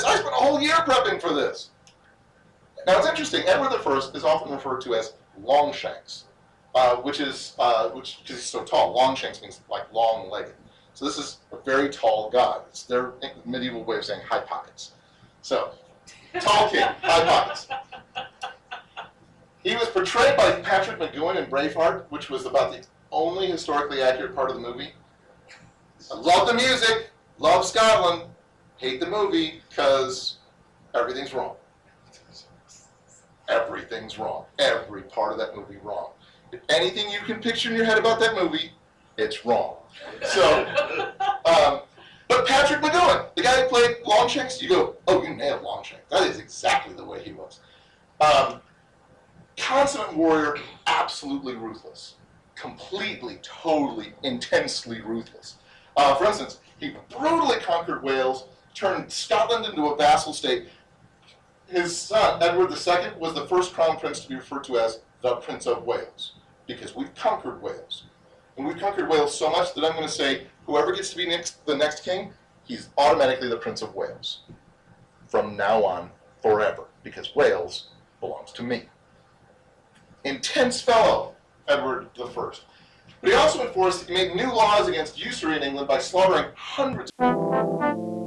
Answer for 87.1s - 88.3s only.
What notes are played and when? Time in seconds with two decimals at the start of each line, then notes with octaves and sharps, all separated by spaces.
87.21 F2 E3 G3 B3
87.50 A3 C4
87.80 A2 F3 B3 D4